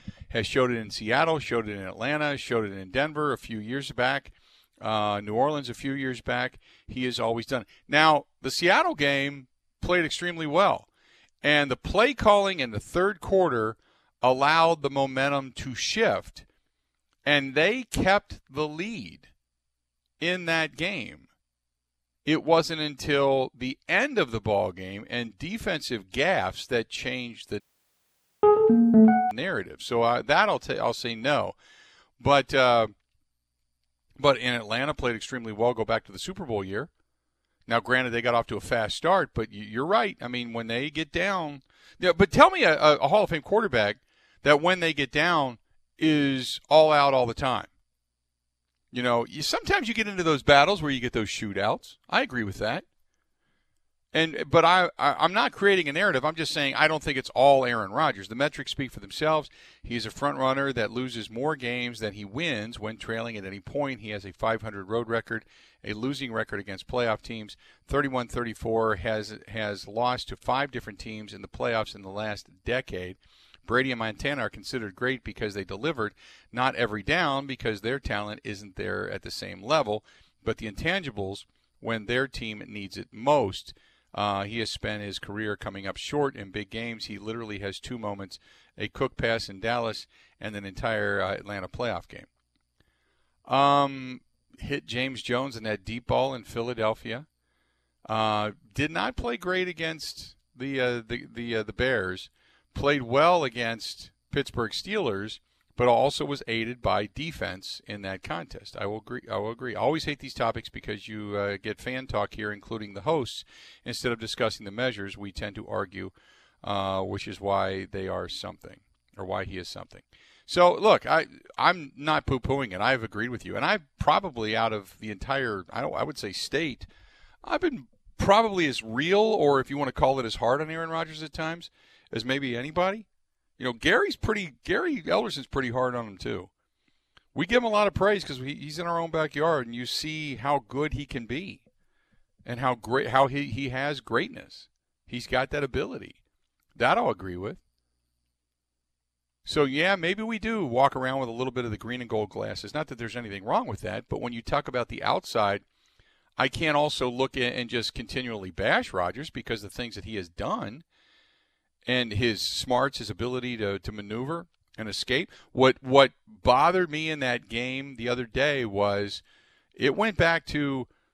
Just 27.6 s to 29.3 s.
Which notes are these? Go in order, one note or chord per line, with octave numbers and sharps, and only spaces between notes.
G#4
A4
A#3
A3
F#5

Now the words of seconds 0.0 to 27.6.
Has showed it in Seattle, showed it in Atlanta, showed it in Denver a few years back, uh, New Orleans a few years back. He has always done. Now the Seattle game played extremely well, and the play calling in the third quarter allowed the momentum to shift, and they kept the lead in that game. It wasn't until the end of the ball game and defensive gaffes that changed the